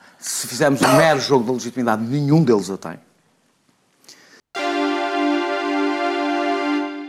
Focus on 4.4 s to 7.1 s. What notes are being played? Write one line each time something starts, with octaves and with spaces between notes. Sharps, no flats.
D4 F4 G4 F5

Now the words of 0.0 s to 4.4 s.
se fizermos um mero jogo da legitimidade, nenhum deles a tem.